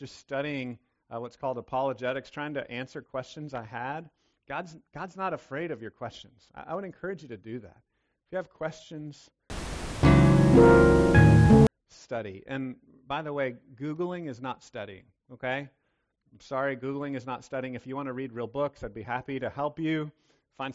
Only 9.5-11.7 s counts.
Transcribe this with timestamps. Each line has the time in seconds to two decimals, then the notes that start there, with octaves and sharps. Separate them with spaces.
10.03 C#2 G#2 E3 F#3
10.53 C4 F4 A#4
11.15 D#2 A2 D#3 G#5
11.50 D2 C#3 A3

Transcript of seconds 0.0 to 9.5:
just studying uh, what's called apologetics, trying to answer questions I had. God's, God's not afraid of your questions. I, I would encourage you to do that. If you have questions,